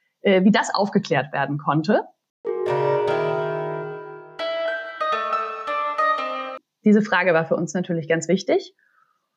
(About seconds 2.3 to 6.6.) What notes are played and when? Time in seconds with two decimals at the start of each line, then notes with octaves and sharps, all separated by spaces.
2.45 F#4 G#4 A#4
2.66 C#3 D4 D#4
3.08 D#3 E4
4.39 E4
4.68 G6
5.00 D#5
5.12 A3
5.33 E6
5.67 D4
5.98 D#5
6.18 C4